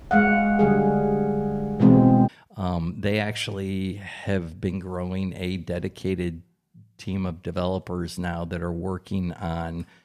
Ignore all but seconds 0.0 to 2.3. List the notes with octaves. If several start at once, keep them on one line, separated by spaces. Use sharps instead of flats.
G#3 F5 F#5
D3 G3 G#4
B2 E3 G#3 C4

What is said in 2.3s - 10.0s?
um, they actually have been growing a dedicated team of developers now that are working on